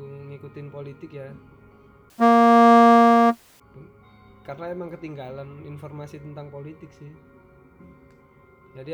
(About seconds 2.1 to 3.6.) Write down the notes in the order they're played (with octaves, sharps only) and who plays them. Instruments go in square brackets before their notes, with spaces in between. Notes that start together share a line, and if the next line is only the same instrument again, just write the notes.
[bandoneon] A#3